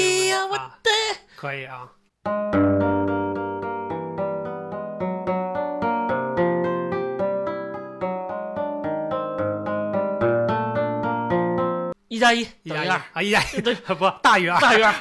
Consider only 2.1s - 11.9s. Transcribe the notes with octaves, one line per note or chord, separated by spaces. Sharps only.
G#3
G2
A#3
A#3
A#3
A#3
E3
G3
B3
G#3
F#3
F#3
D4
A#3
C3
F3
C5
G4
G3
E4
G#4
F#3
G#3
D4
D#3
C4
G#2
G#3
G3
A#2
A3
D4
A#3
F3
C4